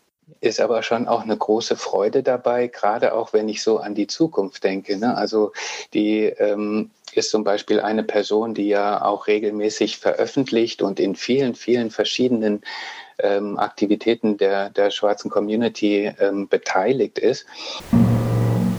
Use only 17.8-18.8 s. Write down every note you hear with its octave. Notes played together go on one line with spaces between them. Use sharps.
A#2 F#3 A#3